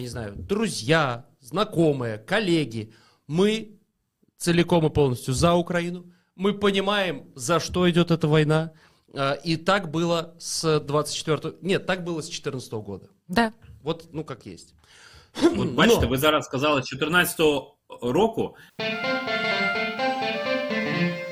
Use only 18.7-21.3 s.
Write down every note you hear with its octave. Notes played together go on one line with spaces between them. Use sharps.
A3
F5
C4
A3 F5
A3
G3
A3
C4 G5
A3
D5
C4
A3 C5
D3
F3